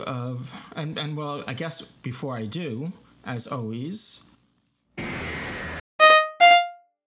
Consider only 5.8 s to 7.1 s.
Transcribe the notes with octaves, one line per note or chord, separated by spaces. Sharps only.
D#5
F5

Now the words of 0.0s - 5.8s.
of and and well I guess before I do, as always,